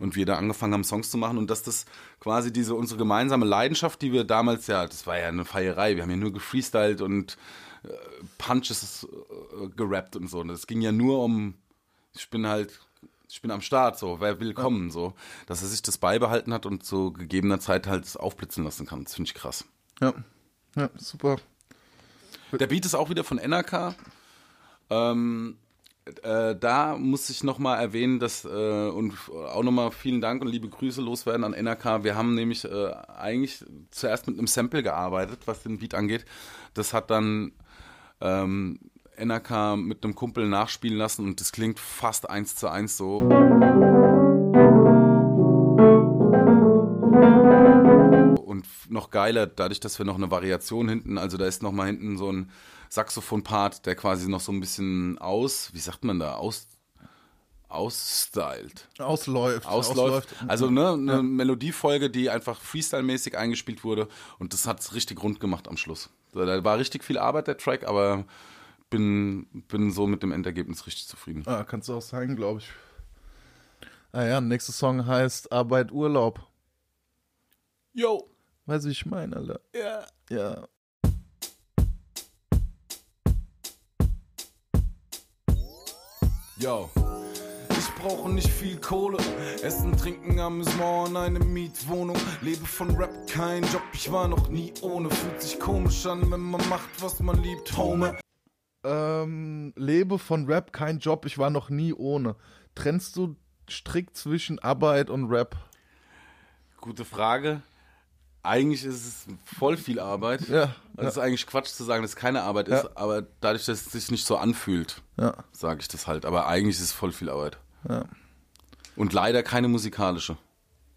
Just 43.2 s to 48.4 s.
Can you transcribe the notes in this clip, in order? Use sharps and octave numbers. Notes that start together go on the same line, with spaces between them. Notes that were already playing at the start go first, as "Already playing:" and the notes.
Already playing: B2 F#3
C#4
C4
A#3
C4
D3 G3
C4
B3
C4
C#4
C3 D#3 G3 B3
A#3
A3
A#3
C3 D#3 F#3
A3
A#2 F3 G#3
C4
A#3
A3
D3 F3 G#3 A#3
B3
A#3
B3
B3
C4
B3
C4
B3
C#3 E3 G#3 B3
C4
C4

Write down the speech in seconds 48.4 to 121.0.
und noch geiler, dadurch, dass wir noch eine Variation hinten, also da ist noch mal hinten so ein Saxophon-Part, der quasi noch so ein bisschen aus, wie sagt man da, aus ausstylt Ausläuft. ausläuft. Also ne, eine Melodiefolge, die einfach Freestyle-mäßig eingespielt wurde und das hat's richtig rund gemacht am Schluss. Da da war richtig viel Arbeit der Track, aber bin bin so mit dem Endergebnis richtig zufrieden. Ah, kannst du auch sagen, glaube ich. Ah ja, nächster Song heißt Arbeit Urlaub. Yo, Weißt du, wie ich meine, Alter? ja. Ja. Yo. Ich brauche nicht viel Kohle. Essen, trinken, Amüsement und eine Mietwohnung. Lebe von Rap, kein Job, ich war noch nie ohne. Fühlt sich komisch an, wenn man macht, was man liebt, Home. Ähm, lebe von Rap, kein Job, ich war noch nie ohne. Trennst du strikt zwischen Arbeit und Rap? Gute Frage. Eigentlich ist es voll viel Arbeit. Ja, Also Es ist eigentlich Quatsch zu sagen, dass es keine Arbeit ist, Ja. aber dadurch, dass es sich nicht so anfühlt, Ja. sage ich das halt. Aber eigentlich ist es voll viel Arbeit. Ja. Und leider keine musikalische.